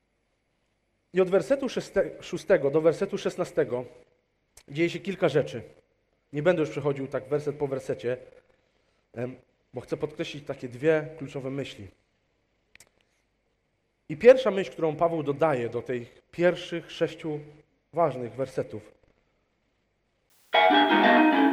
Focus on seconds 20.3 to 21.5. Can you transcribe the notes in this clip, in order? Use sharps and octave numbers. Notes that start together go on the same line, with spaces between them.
A#4 E5 F#5 G#5
D4 G4 G#5
G#3 A3 B3 D#4 F4
B3 F#4 A#4 D#5 F5 A5
D#4
C#4 E4 A4